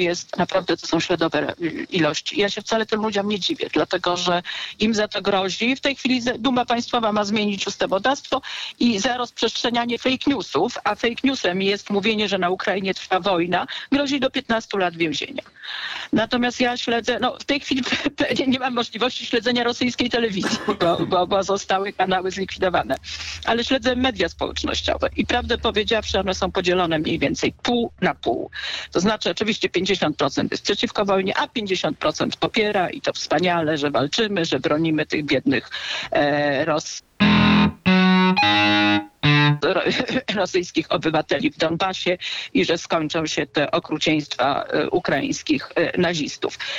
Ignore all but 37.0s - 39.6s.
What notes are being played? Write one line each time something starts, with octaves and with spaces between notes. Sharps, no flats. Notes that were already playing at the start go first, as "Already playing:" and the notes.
E2 G#3
F#3
D#4 G#5
D3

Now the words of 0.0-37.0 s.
jest naprawdę, to są śladowe ilości. Ja się wcale tym ludziom nie dziwię, dlatego że im za to grozi. W tej chwili Duma Państwowa ma zmienić ustawodawstwo i za rozprzestrzenianie fake newsów, a fake newsem jest mówienie, że na Ukrainie trwa wojna, grozi do 15 lat więzienia. Natomiast ja śledzę, no w tej chwili nie mam możliwości śledzenia rosyjskiej telewizji, bo, bo, bo zostały kanały zlikwidowane, ale śledzę media społecznościowe i prawdę powiedziawszy, one są podzielone mniej więcej pół na pół. To znaczy oczywiście 50% jest przeciwko wojnie, a 50% popiera i to wspaniale, że walczymy, że bronimy tych biednych e, ros,